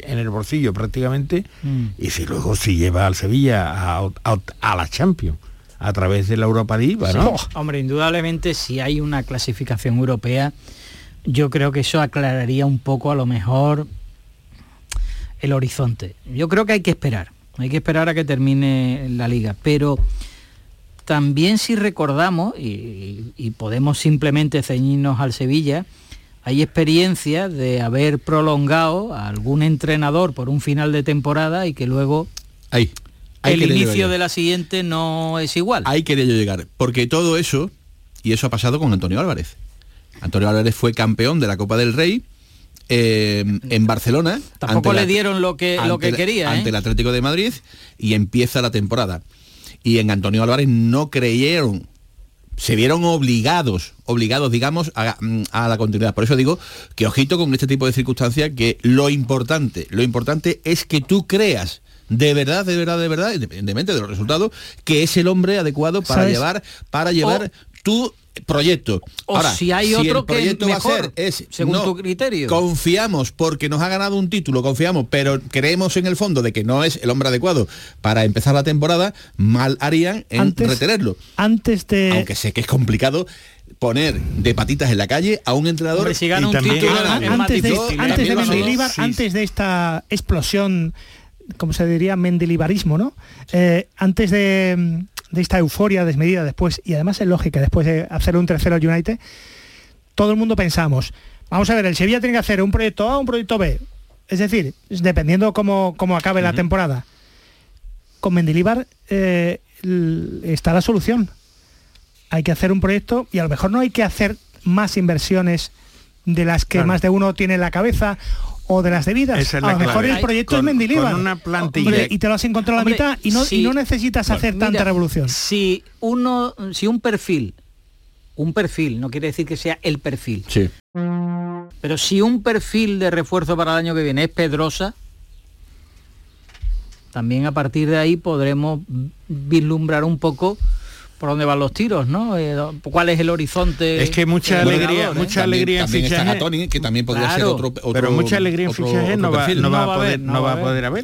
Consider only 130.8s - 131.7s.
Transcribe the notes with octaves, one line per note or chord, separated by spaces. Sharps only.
F3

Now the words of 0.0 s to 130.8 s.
en el bolsillo prácticamente, y si luego si lleva al Sevilla a, a- a la Champions a través de la Europa Diva, ¿no? Sí. Hombre, indudablemente si hay una clasificación europea, yo creo que eso aclararía un poco a lo mejor el horizonte. Yo creo que hay que esperar, hay que esperar a que termine la liga, pero también si recordamos, y, y podemos simplemente ceñirnos al Sevilla, hay experiencias de haber prolongado a algún entrenador por un final de temporada y que luego Ahí. ahí el inicio de la siguiente no es igual. Ahí quería yo llegar. Porque todo eso, y eso ha pasado con Antonio Álvarez. Antonio Álvarez fue campeón de la Copa del Rey eh, en Barcelona. Tampoco le la- dieron lo que, lo que ante quería. ¿eh? Ante el Atlético de Madrid y empieza la temporada. Y en Antonio Álvarez no creyeron, se vieron obligados, obligados, digamos, a, a la continuidad. Por eso digo que ojito con este tipo de circunstancias, que lo importante, lo importante es que tú creas de verdad, de verdad, de verdad, independientemente de los resultados, que es el hombre adecuado para ¿Sabes? llevar, para llevar tu proyecto. o Ahora, si hay el otro que proyecto va a mejor, ser es según no, tu criterio. Confiamos porque nos ha ganado un título, confiamos, pero creemos en el fondo de que no es el hombre adecuado para empezar la temporada, mal harían en Antes- retenerlo. Antes de... Aunque sé que es complicado poner de patitas en la calle a un entrenador Hombre, si gana y un también- título, Ah, es más antes de, difícil, antes de Mendilibar, antes esta explosión, como se diría, mendilibarismo, ¿no? Eh, antes de, de esta euforia desmedida después, y además es lógica, después de hacer un tercero al United, todo el mundo pensamos, vamos a ver, el Sevilla tiene que hacer un proyecto A, un proyecto B. Es decir, dependiendo cómo, cómo acabe la temporada. Con Mendilibar eh, está la solución. Hay que hacer un proyecto y a lo mejor no hay que hacer más inversiones de las que Claro. más de uno tiene en la cabeza o de las debidas. Esa es a la lo mejor clave. el proyecto Con- es Mendilibar. con una plantilla- Hombre, y te lo has encontrado a la mitad y no, y no necesitas hacer Mira, tanta revolución. Si uno, si un perfil, un perfil, no quiere decir que sea el perfil, Sí.